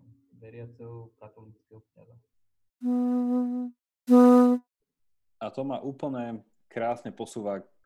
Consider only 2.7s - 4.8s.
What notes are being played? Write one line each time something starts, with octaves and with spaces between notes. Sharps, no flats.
B3
B3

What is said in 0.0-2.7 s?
veriaceho katolického kniaza.